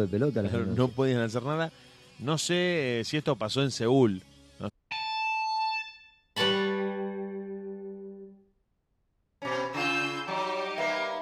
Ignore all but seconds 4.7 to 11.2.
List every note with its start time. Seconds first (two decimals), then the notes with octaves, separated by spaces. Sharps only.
4.92 A5
6.36 G3 B4 C#5 A5 B5
9.42 B2 C#4
9.74 C#3 F4 G#5 E6 G6
10.28 F#3 G3 D#4 G4
10.78 A#3 B3 E5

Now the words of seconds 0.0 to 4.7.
de pelota a las no denuncias. podían hacer nada. No sé eh, si esto pasó en Seúl, no